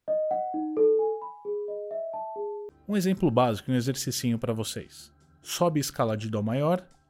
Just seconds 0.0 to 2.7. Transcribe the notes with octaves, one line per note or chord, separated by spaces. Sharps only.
D#5
F#5
D#4
A4
G#5
B5
G#4
D#5
E5
A5
G#4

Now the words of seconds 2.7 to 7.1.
Um exemplo básico e um exercício para vocês. Sobe escala de Dó maior,